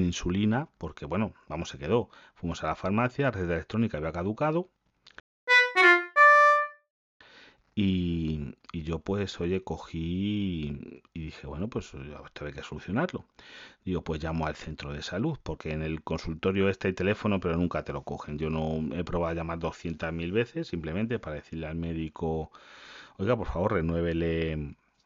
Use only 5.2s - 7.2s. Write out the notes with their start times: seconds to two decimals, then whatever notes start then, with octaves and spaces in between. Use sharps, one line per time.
5.49 B4
5.76 F#4
5.82 F4
6.16 D5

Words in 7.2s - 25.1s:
y, yo pues, oye, cogí y dije, bueno, pues esto hay que solucionarlo. Digo, pues llamo al centro de salud, porque en el consultorio este hay teléfono, pero nunca te lo cogen. Yo no he probado a llamar 200.000 veces simplemente para decirle al médico, oiga, por favor, renuévele